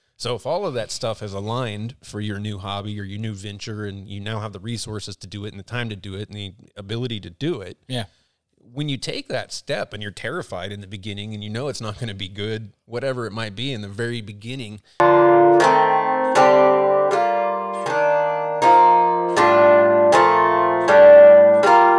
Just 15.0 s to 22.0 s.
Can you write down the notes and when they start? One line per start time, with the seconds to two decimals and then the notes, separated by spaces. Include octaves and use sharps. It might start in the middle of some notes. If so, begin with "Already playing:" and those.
Already playing: D3 F3 A#3 F4
15.60 D#3 A3 C4
16.35 D3 G3 C4 G4
17.11 G3 A#3 F4
17.86 D#3 A#3 D4
18.62 F3 A#3 D#4
19.37 A2 G3 D4 F4
20.12 A#2 F3 A3
20.88 A2 G3 D4
21.63 G3 A#3 F4 A#4